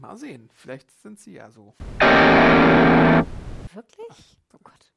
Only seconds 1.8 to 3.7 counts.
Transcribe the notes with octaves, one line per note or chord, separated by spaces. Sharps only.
E2 A3 A#3 C#4 G4 D#5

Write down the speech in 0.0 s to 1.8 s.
Mal sehen, vielleicht sind sie ja so.